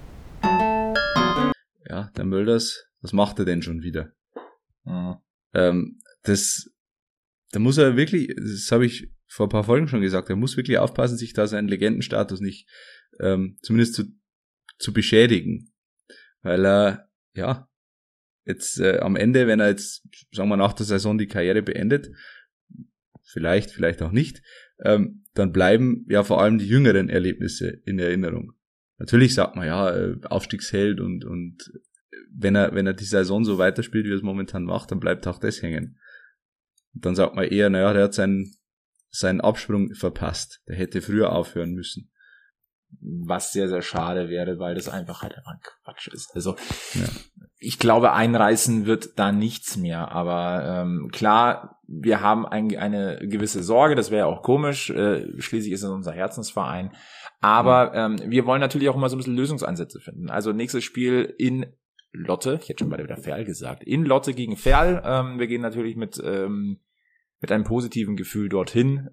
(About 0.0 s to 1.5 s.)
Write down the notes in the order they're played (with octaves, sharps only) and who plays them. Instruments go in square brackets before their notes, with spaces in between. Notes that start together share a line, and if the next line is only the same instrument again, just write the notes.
[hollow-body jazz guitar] G2 F#3 [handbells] A5
[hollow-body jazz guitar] A3
[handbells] D5 F6 G#6
[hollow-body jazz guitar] E2 A#2 F#3 [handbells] C6 D#6
[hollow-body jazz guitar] D3 B3 C#4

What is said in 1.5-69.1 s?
ja, der Mölders, was macht er denn schon wieder? Mhm. Ähm, das, da muss er wirklich, das habe ich vor ein paar Folgen schon gesagt, er muss wirklich aufpassen, sich da seinen Legendenstatus nicht ähm, zumindest zu, zu beschädigen. Weil er, ja, jetzt äh, am Ende, wenn er jetzt, sagen wir, nach der Saison die Karriere beendet, vielleicht, vielleicht auch nicht, ähm, dann bleiben ja vor allem die jüngeren Erlebnisse in Erinnerung. Natürlich sagt man ja, äh, Aufstiegsheld und, und wenn er, wenn er die Saison so weiterspielt, wie er es momentan macht, dann bleibt auch das hängen. Und dann sagt man eher, naja, der hat seinen, seinen Absprung verpasst. Der hätte früher aufhören müssen was sehr, sehr schade wäre, weil das einfach halt einfach Quatsch ist. Also ja. ich glaube, einreißen wird da nichts mehr. Aber ähm, klar, wir haben ein, eine gewisse Sorge, das wäre ja auch komisch. Äh, schließlich ist es unser Herzensverein. Aber ähm, wir wollen natürlich auch immer so ein bisschen Lösungsansätze finden. Also nächstes Spiel in Lotte, ich hätte schon beide wieder Ferl gesagt, in Lotte gegen Ferl. Ähm, wir gehen natürlich mit, ähm, mit einem positiven Gefühl dorthin.